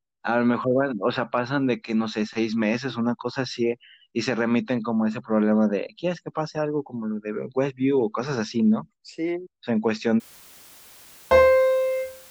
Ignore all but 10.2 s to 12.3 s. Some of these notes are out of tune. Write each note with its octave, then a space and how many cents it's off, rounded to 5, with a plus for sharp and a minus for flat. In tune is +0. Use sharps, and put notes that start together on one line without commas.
C5 -5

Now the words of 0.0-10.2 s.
A lo mejor, van- o sea, pasan de que, no sé, seis meses, una cosa así, y se remiten como a ese problema de, ¿quieres que pase algo como lo de Westview o cosas así, ¿no? Sí, O sea, en cuestión